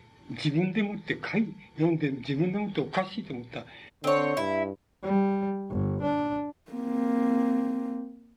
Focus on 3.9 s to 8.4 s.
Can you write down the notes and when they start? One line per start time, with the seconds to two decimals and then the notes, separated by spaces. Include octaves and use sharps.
4.04 D3 C4 C#5
4.37 G2 E4
5.03 G3
5.70 G1
6.02 D4
6.72 A#3 C4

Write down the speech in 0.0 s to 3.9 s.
自分でもって書い、読んで、自分でもっておかしいと思った、